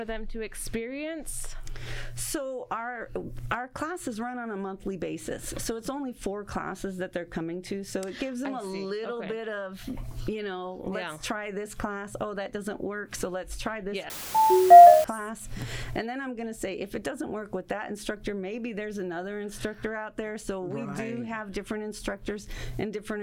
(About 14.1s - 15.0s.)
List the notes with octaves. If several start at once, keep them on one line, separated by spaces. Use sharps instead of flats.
A5
F#4
F5
D#5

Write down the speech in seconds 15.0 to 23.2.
class. And then I'm going to say if it doesn't work with that instructor, maybe there's another instructor out there. So we do have different instructors and different